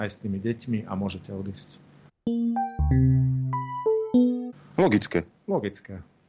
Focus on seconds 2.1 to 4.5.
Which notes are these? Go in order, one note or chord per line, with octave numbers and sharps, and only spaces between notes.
A#3
G5
D2
C3
B5
A4
B3